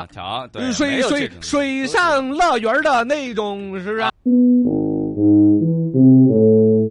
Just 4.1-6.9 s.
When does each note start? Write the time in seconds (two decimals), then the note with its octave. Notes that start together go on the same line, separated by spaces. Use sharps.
4.26 B3
4.65 G#1
5.17 G#2
5.61 E3
5.94 C3
6.29 A2